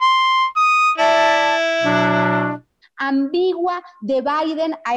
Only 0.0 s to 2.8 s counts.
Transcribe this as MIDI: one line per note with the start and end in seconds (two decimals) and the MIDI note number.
0.01 0.46 84
0.56 0.90 87
0.98 2.51 64
0.98 1.54 74
0.98 1.54 76
0.98 1.54 81
1.82 2.52 47
1.82 2.52 54
1.82 2.52 62